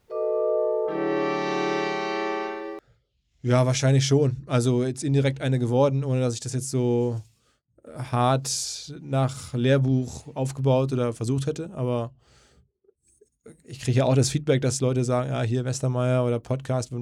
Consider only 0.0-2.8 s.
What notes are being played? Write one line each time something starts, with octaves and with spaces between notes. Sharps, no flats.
F#4 A4 B4 D#5 D6
D3 F#3 A3 E4 G4 G#4 C#5